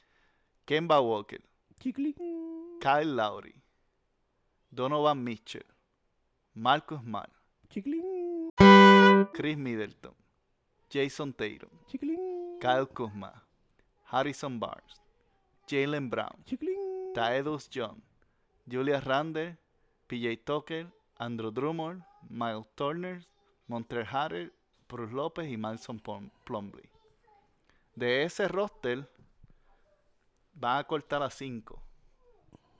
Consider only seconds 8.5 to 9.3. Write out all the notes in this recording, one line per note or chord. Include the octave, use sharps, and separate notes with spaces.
G3 B4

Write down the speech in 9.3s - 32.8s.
Chris Middleton, Jason Tatum. Kyle Kuzma, Harrison Barnes, Jalen Brown, Chiclín. Taedus John, Julius Randle, PJ Tucker, Andrew Drummond, Miles Turner, Montreal Harrell, Bruce López y Malson Plum- Plumlee. De ese roster van a cortar a 5.